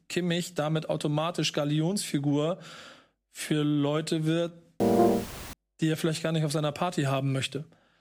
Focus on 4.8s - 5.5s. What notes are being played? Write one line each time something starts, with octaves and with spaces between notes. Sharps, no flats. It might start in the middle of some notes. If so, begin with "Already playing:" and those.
Already playing: A2 G3 A#3
F4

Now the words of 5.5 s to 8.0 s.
die er vielleicht gar nicht auf seiner Party haben möchte.